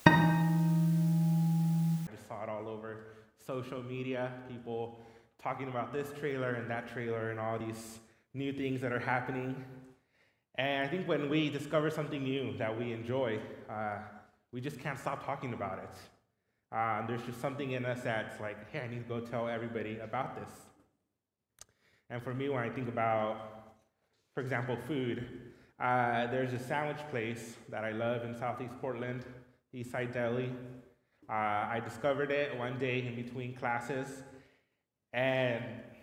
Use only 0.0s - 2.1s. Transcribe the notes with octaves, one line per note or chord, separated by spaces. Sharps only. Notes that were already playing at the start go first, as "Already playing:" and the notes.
E3 D#4 A#5